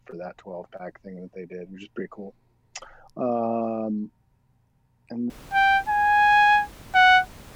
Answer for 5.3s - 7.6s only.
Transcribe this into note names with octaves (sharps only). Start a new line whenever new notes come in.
G5
G#5
F#5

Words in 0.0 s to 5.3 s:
for that 12 pack thing that they did, which is pretty cool. Um, and